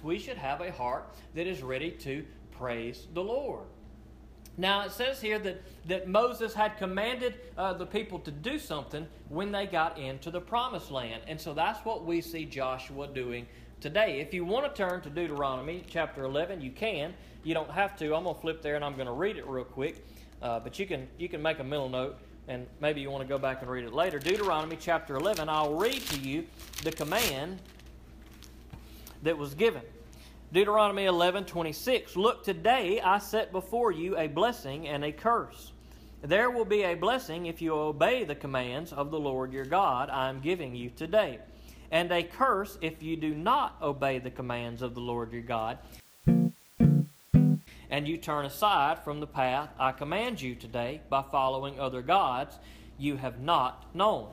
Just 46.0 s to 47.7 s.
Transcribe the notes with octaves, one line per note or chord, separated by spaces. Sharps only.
D3 F3 A#3
D3 F3 A#3
D#3 G3 B3